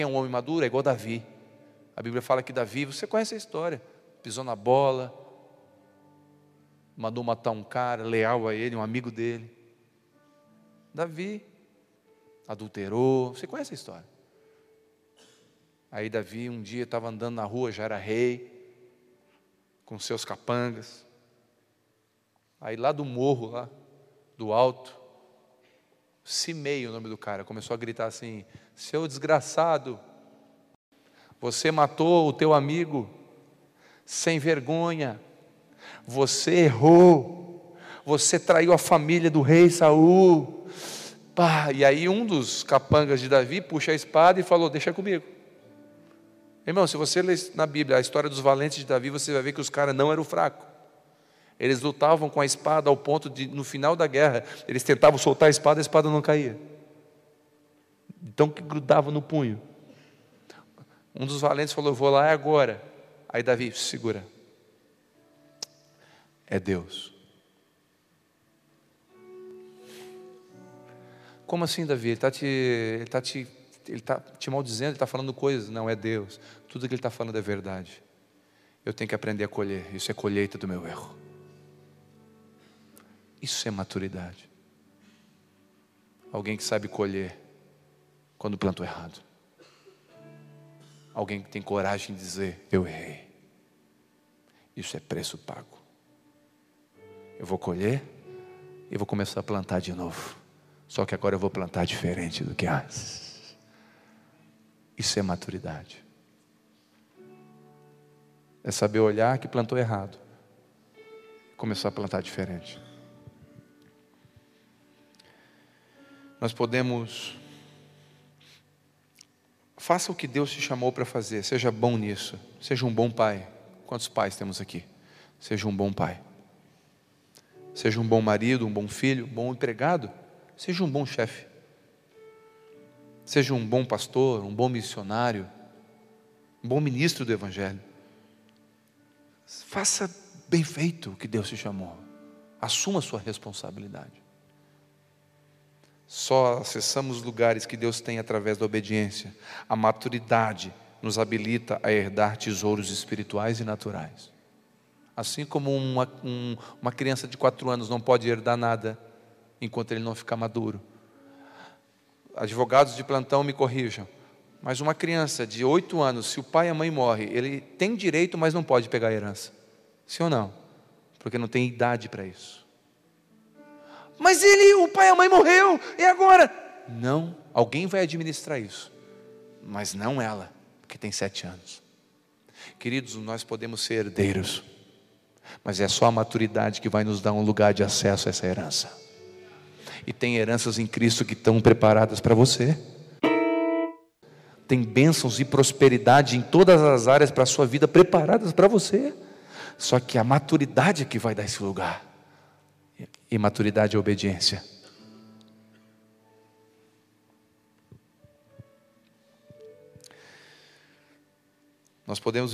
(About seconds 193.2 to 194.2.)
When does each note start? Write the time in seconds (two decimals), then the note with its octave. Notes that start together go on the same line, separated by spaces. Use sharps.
193.24 D#4 E4 A4 A#4